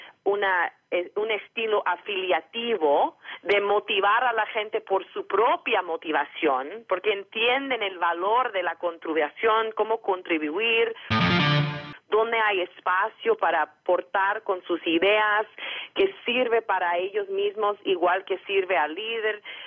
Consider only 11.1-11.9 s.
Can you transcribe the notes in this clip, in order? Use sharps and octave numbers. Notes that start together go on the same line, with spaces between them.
A2
F2
F3
D3